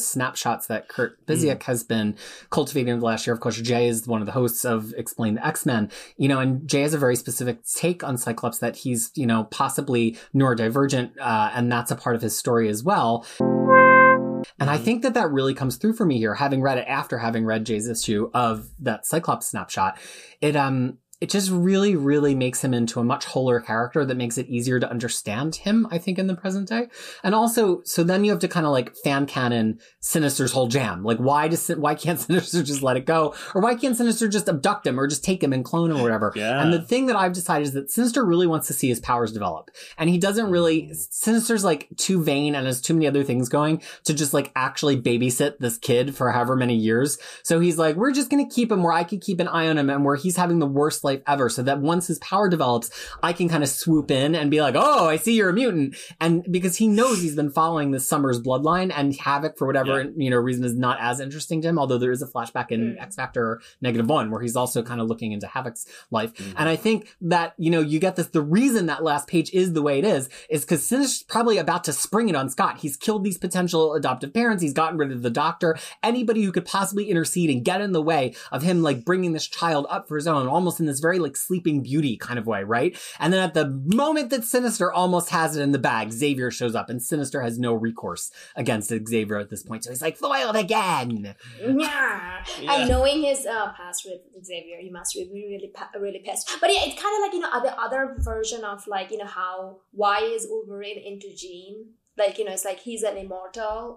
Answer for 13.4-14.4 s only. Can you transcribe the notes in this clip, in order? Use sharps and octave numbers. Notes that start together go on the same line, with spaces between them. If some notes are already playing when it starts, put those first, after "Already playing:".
Already playing: C3 F3 A3 C4
C5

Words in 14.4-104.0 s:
And mm. I mm-hmm. think that that really comes through for me here, having read it after having read Jay's issue of that Cyclops snapshot. It um it just really, really makes him into a much wholer character that makes it easier to understand him, I think, in the present day. And also, so then you have to kind of like fan canon Sinister's whole jam. Like, why does, why can't Sinister just let it go? Or why can't Sinister just abduct him or just take him and clone him or whatever? Yeah. And the thing that I've decided is that Sinister really wants to see his powers develop. And he doesn't really, mm. Sinister's like too vain and has too many other things going to just like actually babysit this kid for however many years. So he's like, we're just going to keep him where I could keep an eye on him and where he's having the worst life ever so that once his power develops, I can kind of swoop in and be like, Oh, I see you're a mutant. And because he knows he's been following this Summers bloodline and Havoc for whatever, yeah. you know, reason is not as interesting to him. Although there is a flashback in mm. X Factor negative one where he's also kind of looking into Havoc's life. Mm. And I think that, you know, you get this, the reason that last page is the way it is, is because Sinister's probably about to spring it on Scott. He's killed these potential adoptive parents. He's gotten rid of the doctor. Anybody who could possibly intercede and get in the way of him, like bringing this child up for his own, almost in this very like sleeping beauty kind of way, right? And then at the moment that Sinister almost has it in the bag, Xavier shows up and Sinister has no recourse against Xavier at this point. So he's like, foiled again. Yeah. yeah. And knowing his uh, past with Xavier, he must be really, really pissed. But yeah, it's kind of like, you know, the other version of like, you know, how, why is Wolverine into Jean? Like you know it's like he's an immortal.